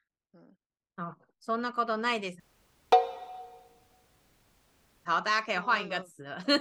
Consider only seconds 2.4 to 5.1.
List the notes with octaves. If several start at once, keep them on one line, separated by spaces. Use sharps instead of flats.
A#4 C5 F#5